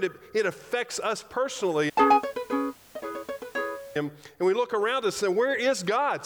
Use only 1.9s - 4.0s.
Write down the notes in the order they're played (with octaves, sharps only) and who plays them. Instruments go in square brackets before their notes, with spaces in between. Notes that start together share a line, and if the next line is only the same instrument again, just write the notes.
[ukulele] C#4 G#4 B4 A5
G#5
C#5
B4
C#4 G#4 B4
D#5
E4 G#4 B4 C#5
C#5
C#5
B4
E4 G#4 B4 C#5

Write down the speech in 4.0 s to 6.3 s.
And, and we look around us and say, where is God?